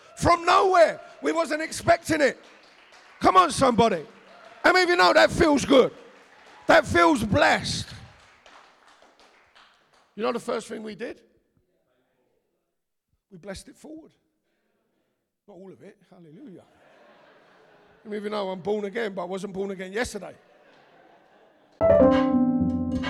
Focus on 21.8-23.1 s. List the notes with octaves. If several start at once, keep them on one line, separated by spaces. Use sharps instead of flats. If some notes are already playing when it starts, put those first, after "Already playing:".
E5
D5
C4 D4 C5
B3
F2
C4